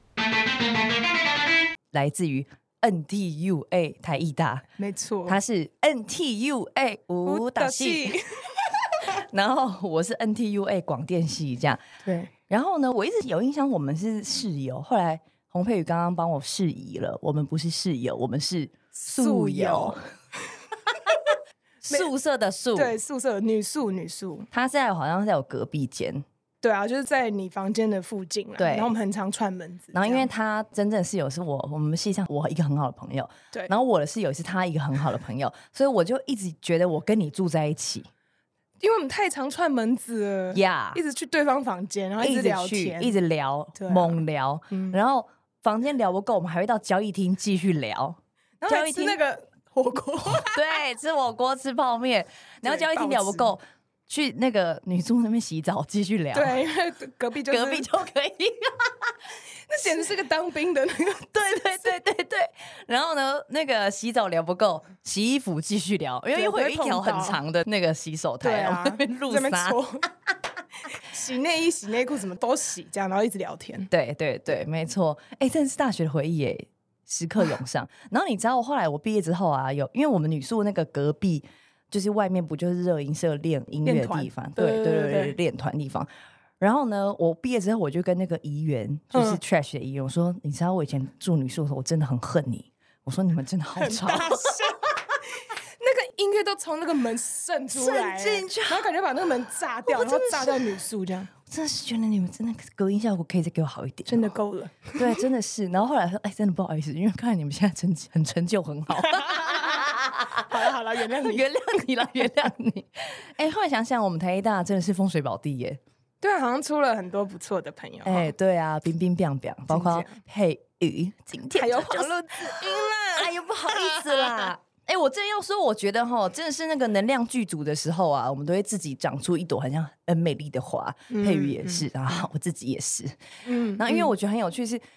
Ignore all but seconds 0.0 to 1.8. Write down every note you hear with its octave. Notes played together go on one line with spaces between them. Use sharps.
A3
A3
C4
A#3
A3
A#3
F4
E4
D4
D4
E4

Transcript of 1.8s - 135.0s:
来自于 NTUA 台艺大，没错，他是 NTUA 舞蹈系，然后我是 NTUA 广电系，这样对。然后呢，我一直有印象，我们是室友。后来洪佩宇刚刚帮我释疑了，我们不是室友，我们是宿友。宿舍的宿，对，宿舍女宿女宿，她现在好像是在我隔壁间，对啊，就是在你房间的附近了。对，然后我们很常串门子。然后因为她真正室友是我，我们系上我一个很好的朋友，对。然后我的室友是她一个很好的朋友， 所以我就一直觉得我跟你住在一起，因为我们太常串门子了呀，yeah, 一直去对方房间，然后一直聊天，一直聊，啊、猛聊、嗯。然后房间聊不够，我们还会到交易厅继续聊，交易厅那个。火锅对，吃火锅吃泡面，然后交谊厅聊不够，去那个女宿那边洗澡继续聊。对，因为隔壁就隔壁就可以，那简直是个当兵的那个。对对对对对。然后呢，那个洗澡聊不够，洗衣服继续聊，因为会有一条很长的那个洗手台，那边路撒，洗内衣、洗内裤什么都洗，这样然后一直聊天。对对对，没错。哎，这是大学的回忆耶。时刻涌上，然后你知道，我后来我毕业之后啊，有因为我们女宿那个隔壁就是外面不就是热音社练音乐的地方，对对对对，练团地方。然后呢，我毕业之后我就跟那个怡园，就是 trash 的怡园，我说，你知道我以前住女宿的时候，我真的很恨你。我说你们真的好吵， 那个音乐都从那个门渗出来，渗进去，然后感觉把那个门炸掉，然后炸掉女宿这样。真的是觉得你们真的隔音效果可以再给我好一点，真的够了。对，真的是。然后后来说，哎，真的不好意思，因为看来你们现在成绩很成就很好。好了好了，原谅你，原谅你了，原谅你。哎，后来想想，我们台艺大真的是风水宝地耶。对啊，好像出了很多不错的朋友。哎，对啊，冰冰冰冰，包括佩瑜，今天还有黄露子英啦。哎呦，不好意思啦。哎、欸，我真要说，我觉得哈，真的是那个能量具足的时候啊，我们都会自己长出一朵很像很美丽的花。嗯、佩瑜也是，然后我自己也是。嗯，那因为我觉得很有趣是，是